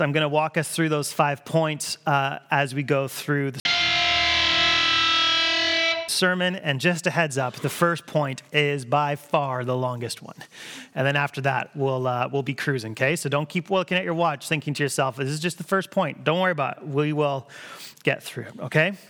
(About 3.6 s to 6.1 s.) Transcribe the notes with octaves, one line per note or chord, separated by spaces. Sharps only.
E4 F5